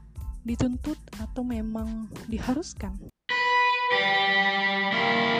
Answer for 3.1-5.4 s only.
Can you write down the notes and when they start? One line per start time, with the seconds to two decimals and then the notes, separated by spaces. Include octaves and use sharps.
3.30 B4
3.92 G3 G4
4.92 A#3 E4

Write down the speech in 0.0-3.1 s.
dituntut atau memang diharuskan